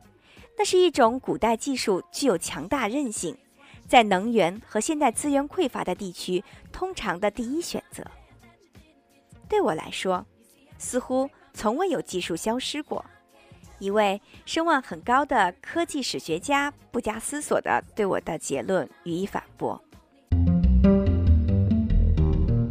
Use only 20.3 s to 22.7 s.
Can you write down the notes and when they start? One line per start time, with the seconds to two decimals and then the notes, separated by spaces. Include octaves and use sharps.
20.32 F2
20.47 F3
20.63 B1
20.84 G3
21.06 F2
21.27 D#2
21.48 G2
21.71 A3
21.90 E1
22.17 D#2
22.33 D1
22.48 A#2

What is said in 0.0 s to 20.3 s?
那是一种古代技术具有强大韧性。在能源和现代资源匮乏的地区，通常的第一选择。对我来说，似乎从未有技术消失过。一位声望很高的科技史学家不加思索地对我的结论予以反驳